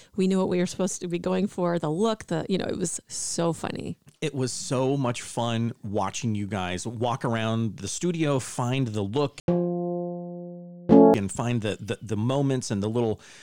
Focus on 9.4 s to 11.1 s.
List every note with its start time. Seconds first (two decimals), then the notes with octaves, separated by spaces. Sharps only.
9.48 F3
10.89 F3 A3 C#4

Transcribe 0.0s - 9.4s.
We knew what we were supposed to be going for, the look, the, you know, it was so funny. It was so much fun watching you guys walk around the studio, find the look